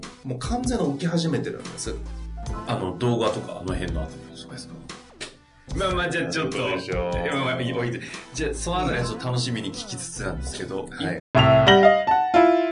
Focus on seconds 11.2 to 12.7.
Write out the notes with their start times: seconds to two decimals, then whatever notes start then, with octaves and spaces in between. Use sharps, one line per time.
11.35 C2 A2 E5 F7
11.67 G3 F#5 A#6 F#7 G7
11.83 D#5 F5
12.07 F#5 A5
12.34 E4 F4